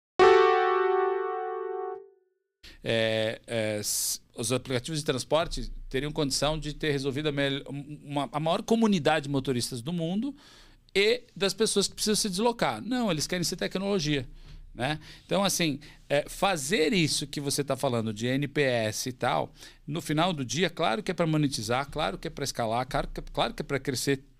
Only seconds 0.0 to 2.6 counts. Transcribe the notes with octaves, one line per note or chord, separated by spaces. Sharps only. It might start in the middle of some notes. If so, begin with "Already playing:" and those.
F#4 G4 A4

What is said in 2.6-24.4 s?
é, é, os aplicativos de transporte teriam condição de ter resolvido a, uma, a maior comunidade de motoristas do mundo e das pessoas que precisam se deslocar. Não, eles querem ser tecnologia. Né? Então, assim, é, fazer isso que você está falando de NPS e tal, no final do dia, claro que é para monetizar, claro que é para escalar, claro que, claro que é para crescer.